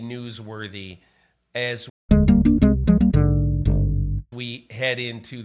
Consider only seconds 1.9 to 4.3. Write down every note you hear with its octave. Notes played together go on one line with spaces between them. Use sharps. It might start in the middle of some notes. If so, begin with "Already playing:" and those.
F1 D#2 D3 G#3
G3 A#3
A#3 D4
C2 C3 G#3 C4
F3 G#3
G3 A#3
A#1 G#2 D3
G#1 G2 D3